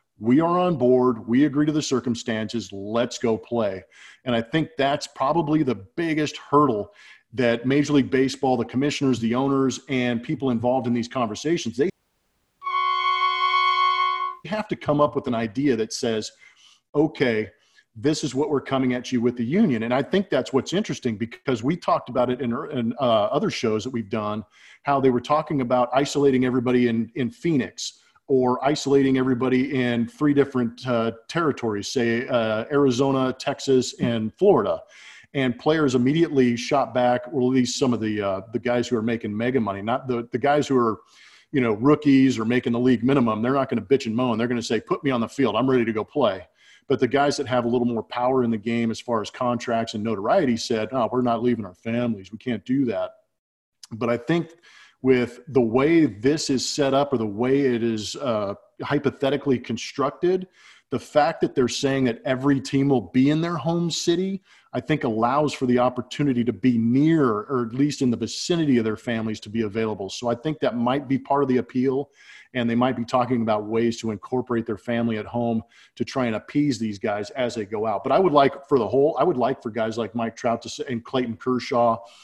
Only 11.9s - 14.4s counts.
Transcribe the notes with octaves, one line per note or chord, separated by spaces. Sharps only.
F#4 C6 C#6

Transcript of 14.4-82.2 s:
have to come up with an idea that says, okay, this is what we're coming at you with the union. And I think that's what's interesting because we talked about it in, in uh, other shows that we've done, how they were talking about isolating everybody in, in Phoenix or isolating everybody in three different uh, territories, say uh, Arizona, Texas, and Florida. And players immediately shot back, or at least some of the uh, the guys who are making mega money, not the the guys who are, you know, rookies or making the league minimum. They're not going to bitch and moan. They're going to say, "Put me on the field. I'm ready to go play." But the guys that have a little more power in the game as far as contracts and notoriety said, "No, we're not leaving our families. We can't do that." But I think with the way this is set up or the way it is uh, hypothetically constructed, the fact that they're saying that every team will be in their home city, I think allows for the opportunity to be near or at least in the vicinity of their families to be available. So I think that might be part of the appeal. And they might be talking about ways to incorporate their family at home to try and appease these guys as they go out. But I would like for the whole, I would like for guys like Mike Trout to, and Clayton Kershaw